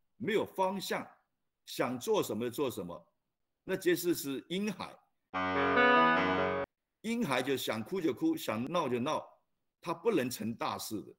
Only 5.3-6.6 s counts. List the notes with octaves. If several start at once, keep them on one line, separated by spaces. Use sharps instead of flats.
F#2
C#3
B3
E3
F#2
C#3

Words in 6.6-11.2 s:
婴孩就想哭就哭，想闹就闹，他不能成大事的。